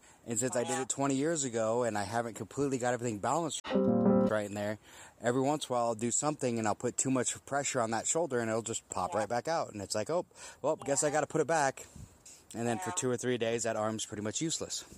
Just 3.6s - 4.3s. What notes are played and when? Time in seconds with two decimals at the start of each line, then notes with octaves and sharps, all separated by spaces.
3.71 G3 C4
3.87 A#2
4.05 G3 C4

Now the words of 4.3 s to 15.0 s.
right in there, every once in a while I'll do something and I'll put too much pressure on that shoulder and it'll just pop Yeah. right back out. And it's like, oh, well, guess I got to put it back. And then for two or three days, that arm's pretty much useless.